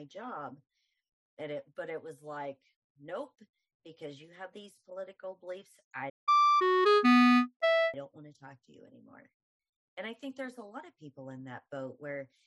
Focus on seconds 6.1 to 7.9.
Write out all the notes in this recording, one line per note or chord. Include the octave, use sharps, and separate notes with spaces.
D6
F#4
G#4
B3
E5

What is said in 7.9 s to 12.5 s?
don't want to talk to you anymore. And I think there's a lot of people in that boat where